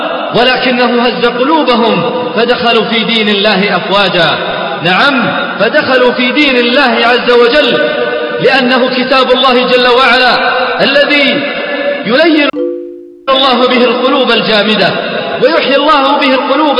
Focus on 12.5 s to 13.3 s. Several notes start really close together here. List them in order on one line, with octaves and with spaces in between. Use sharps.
D4 B4 F4